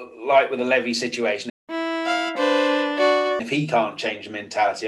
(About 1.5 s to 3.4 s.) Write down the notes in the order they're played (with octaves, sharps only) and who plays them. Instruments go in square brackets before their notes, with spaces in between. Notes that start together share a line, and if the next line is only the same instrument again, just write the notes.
[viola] E4
[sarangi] F5
[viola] D4 [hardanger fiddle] B4 [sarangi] C5
[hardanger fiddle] F#4 [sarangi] D5